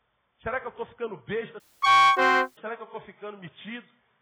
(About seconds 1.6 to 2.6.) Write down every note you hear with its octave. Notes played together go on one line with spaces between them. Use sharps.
G5 C#6
C4 F#4 C5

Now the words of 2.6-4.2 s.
Será que eu estou ficando metido?